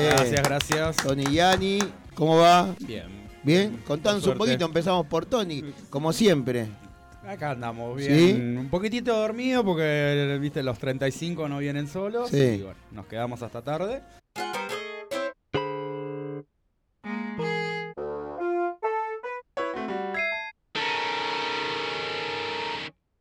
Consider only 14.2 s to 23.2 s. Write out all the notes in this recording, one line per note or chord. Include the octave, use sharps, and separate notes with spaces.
G#3 F4 F#5
G3 B3 A#4 C5
A3 G#4 B4 D#5
C4 C#4 E4 C#5
D3 G#4 C5 B5
G#3 A#3
E3 G#4 A#4
D2
F4
A4
B4
E4 B4 C#5
A3 C4 F#4
G3 F#4
E5 G#6 C7 D#7
A5
D#3 C#4 A4 A#4